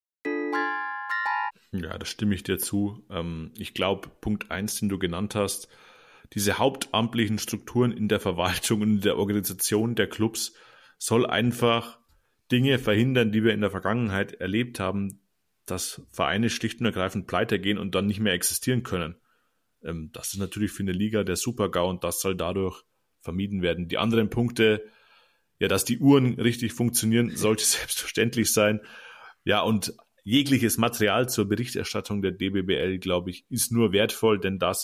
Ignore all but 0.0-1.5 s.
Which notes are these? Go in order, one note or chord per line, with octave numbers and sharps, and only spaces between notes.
D4 F4 A4 B6
G#5 C6 F6 G#6 A6
C6 F6 A6 A#6
G#5 A5 B5